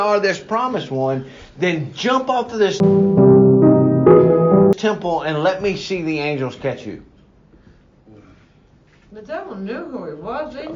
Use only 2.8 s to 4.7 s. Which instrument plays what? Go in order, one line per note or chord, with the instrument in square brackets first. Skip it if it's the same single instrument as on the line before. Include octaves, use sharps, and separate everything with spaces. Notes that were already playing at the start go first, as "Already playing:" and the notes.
Already playing: [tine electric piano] E3 [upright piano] G3
[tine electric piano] C3 [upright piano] G3
[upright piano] D#4
[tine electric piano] E3 [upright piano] G#4
[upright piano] G3